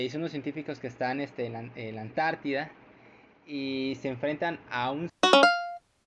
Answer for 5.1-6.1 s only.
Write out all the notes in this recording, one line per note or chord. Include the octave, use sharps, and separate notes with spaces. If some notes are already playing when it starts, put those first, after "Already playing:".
F#4
C#4
F5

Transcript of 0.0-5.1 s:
y son los científicos que están este, en la Antártida y se enfrentan a un